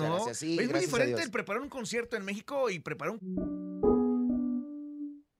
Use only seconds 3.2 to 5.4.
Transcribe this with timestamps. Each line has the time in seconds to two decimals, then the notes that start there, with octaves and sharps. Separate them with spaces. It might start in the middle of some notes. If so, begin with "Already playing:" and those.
Already playing: F#3
3.37 D4
3.83 B3 G#4
4.29 D4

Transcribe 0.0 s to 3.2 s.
Muchas gracias, sí, es muy diferente el preparar un concierto en México y preparar un